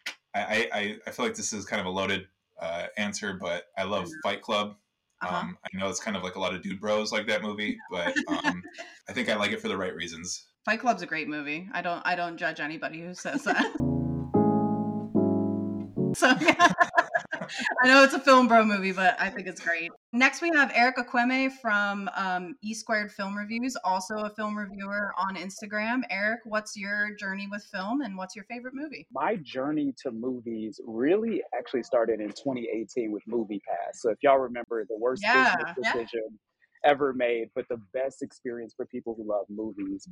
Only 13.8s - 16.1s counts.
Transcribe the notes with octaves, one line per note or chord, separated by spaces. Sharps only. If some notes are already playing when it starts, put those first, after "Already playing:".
Already playing: E2 C#3 E3
A2 E3 G#3 C#4 G#4
G#2 F#3 C#4 E4 G#4
C#3 F#3 A3